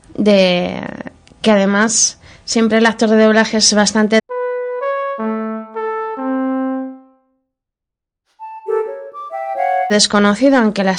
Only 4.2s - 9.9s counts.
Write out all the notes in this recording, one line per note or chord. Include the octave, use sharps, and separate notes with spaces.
B4
C#5
A3
A4
C4
A5
G4 A4 A#4
C#5
D6
E5 G5
C#5 F5 F#5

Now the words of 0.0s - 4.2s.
de que además siempre el actor de doblaje es bastante